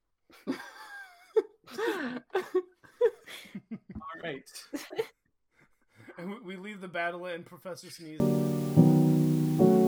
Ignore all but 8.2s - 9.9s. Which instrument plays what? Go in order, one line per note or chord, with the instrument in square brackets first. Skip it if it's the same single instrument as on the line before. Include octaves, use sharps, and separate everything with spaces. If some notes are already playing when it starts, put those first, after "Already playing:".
Already playing: [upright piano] D3 F#3 A#3 D4 G4
D#3 F#3 B3
F#3 A3 C#4 F#4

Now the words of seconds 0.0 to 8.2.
All right. And we, we leave the battle and Professor Sneeze.